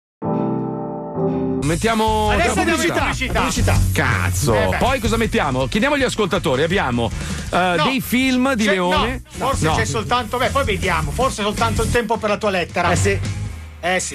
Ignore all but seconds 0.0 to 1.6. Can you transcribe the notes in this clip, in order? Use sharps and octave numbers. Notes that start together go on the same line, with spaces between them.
C2 C3 E3 A3
E2 C3 G3 C4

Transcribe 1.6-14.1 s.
Mettiamo. Adesso in pubblicità. pubblicità. Cazzo. Eh. Poi cosa mettiamo? Chiediamo agli ascoltatori. Abbiamo eh, No. dei film di C'è- Leone. no, forse No. c'è soltanto. Beh, poi vediamo. Forse soltanto il tempo per la tua lettera. Eh sì. Eh sì.